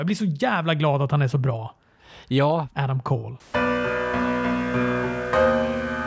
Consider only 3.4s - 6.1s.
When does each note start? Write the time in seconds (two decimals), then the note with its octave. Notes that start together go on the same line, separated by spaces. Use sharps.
3.54 B1 B4 D5
3.84 B2
4.13 B1
4.44 B1
4.74 B2
5.03 B2
5.33 D#2 C5 D#5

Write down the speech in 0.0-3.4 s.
Jag blir så jävla glad att han är så bra. Ja, Adam Cole.